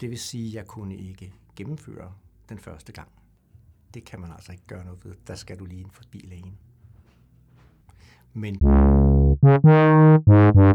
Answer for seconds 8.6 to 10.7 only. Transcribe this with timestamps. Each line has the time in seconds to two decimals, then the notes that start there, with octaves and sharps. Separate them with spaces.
8.61 C#2
9.43 C#3
9.64 D#3
10.27 G#2
10.55 G2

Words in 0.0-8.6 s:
det vil sige, at jeg kunne ikke gennemføre den første gang. Det kan man altså ikke gøre noget ved. Der skal du lige ind forbi lægen. Men